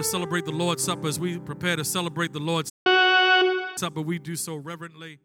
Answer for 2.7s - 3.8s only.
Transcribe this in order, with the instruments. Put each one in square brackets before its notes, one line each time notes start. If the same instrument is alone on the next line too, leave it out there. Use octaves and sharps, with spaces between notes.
[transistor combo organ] F#4